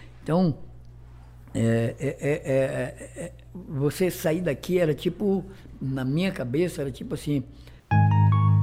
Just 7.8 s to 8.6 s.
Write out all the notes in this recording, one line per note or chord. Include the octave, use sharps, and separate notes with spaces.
G#2 D#3 G#3 G#5
A#5
G#2 D#3 G#3 C#6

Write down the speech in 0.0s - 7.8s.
Então, é, é, é, é, é, você sair daqui era tipo, na minha cabeça, era tipo assim,